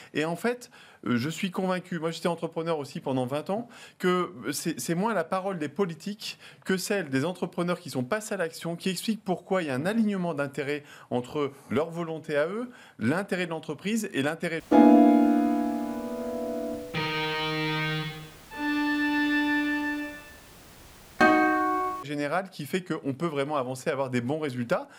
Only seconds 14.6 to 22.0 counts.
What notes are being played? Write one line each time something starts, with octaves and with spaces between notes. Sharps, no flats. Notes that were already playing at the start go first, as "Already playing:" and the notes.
A#3 B3 D4 E4 F5 G#5
D#3 A#4
D4 A5
D#4 F#4